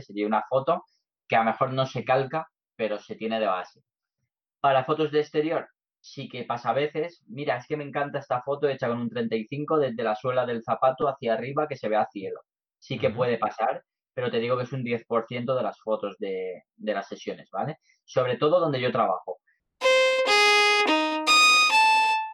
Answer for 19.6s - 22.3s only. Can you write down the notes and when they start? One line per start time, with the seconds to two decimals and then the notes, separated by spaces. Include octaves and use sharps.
19.82 C5
20.27 G#4
20.87 D#4
21.27 D#6
21.71 A5